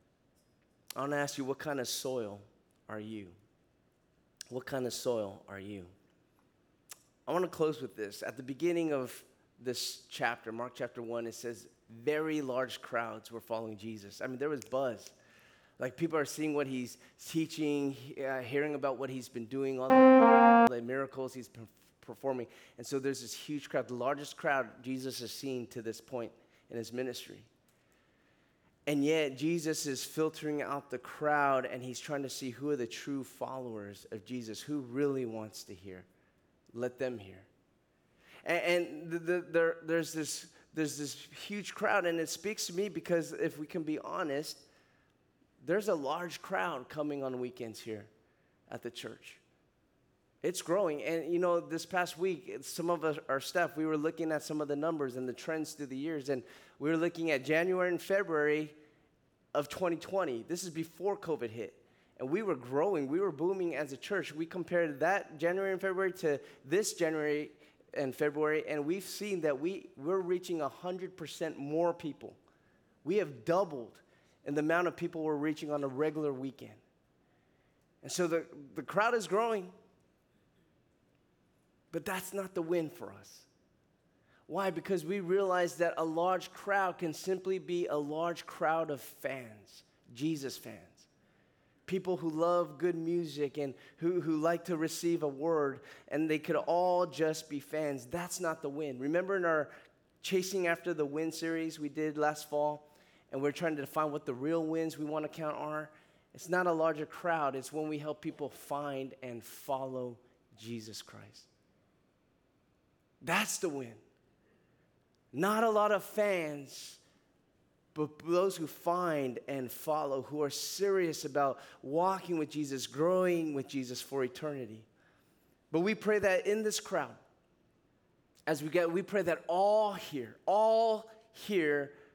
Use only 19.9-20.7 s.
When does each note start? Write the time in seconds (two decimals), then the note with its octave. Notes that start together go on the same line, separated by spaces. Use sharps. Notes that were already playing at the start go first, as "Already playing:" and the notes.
Already playing: C4
20.20 A#3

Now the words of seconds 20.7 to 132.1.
the miracles he's performing. And so there's this huge crowd, the largest crowd Jesus has seen to this point in his ministry. And yet, Jesus is filtering out the crowd and he's trying to see who are the true followers of Jesus, who really wants to hear let them hear. And, and the, the, there, there's, this, there's this huge crowd, and it speaks to me because if we can be honest, there's a large crowd coming on weekends here at the church. It's growing. And you know, this past week, some of us, our staff, we were looking at some of the numbers and the trends through the years. And we were looking at January and February of 2020. This is before COVID hit. And we were growing, we were booming as a church. We compared that January and February to this January and February, and we've seen that we, we're reaching 100% more people. We have doubled in the amount of people we're reaching on a regular weekend. And so the, the crowd is growing, but that's not the win for us. Why? Because we realize that a large crowd can simply be a large crowd of fans, Jesus fans. People who love good music and who, who like to receive a word, and they could all just be fans. That's not the win. Remember in our Chasing After the Win series we did last fall, and we're trying to define what the real wins we want to count are? It's not a larger crowd, it's when we help people find and follow Jesus Christ. That's the win. Not a lot of fans, but those who find and follow, who are serious about walking with Jesus, growing with Jesus for eternity. But we pray that in this crowd, as we get, we pray that all here, all here